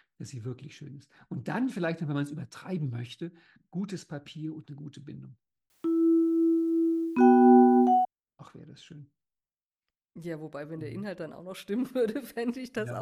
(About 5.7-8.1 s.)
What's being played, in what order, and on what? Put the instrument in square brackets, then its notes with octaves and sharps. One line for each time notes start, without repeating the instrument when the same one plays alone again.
[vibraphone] E4
B3 F#4 G5
F#5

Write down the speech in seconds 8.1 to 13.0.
Ach, wäre das schön. Ja, wobei, wenn der mhm. Inhalt dann auch noch stimmen würde, fände ich das ja.